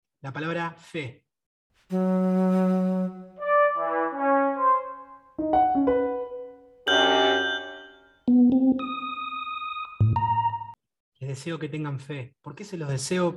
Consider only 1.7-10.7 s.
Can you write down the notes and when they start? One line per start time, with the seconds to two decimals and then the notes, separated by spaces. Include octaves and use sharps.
1.90 F#3
3.40 D5
3.77 E3
4.14 C#4
4.56 C5
5.38 D#4
5.53 F#5
5.75 C#4
5.87 B4
6.87 F#2 D4 G4 F6 G6 F#7
8.28 B3
8.52 C4
8.79 D#6
10.01 A2
10.16 A#5